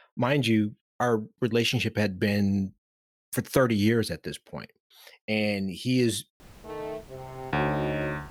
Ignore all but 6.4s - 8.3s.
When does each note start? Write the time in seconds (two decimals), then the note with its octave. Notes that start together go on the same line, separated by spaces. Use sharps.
6.65 D#3 A3
7.09 C3
7.53 D2 D#4 F#4 C#5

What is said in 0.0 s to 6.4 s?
mind you, our relationship had been for 30 years at this. And he is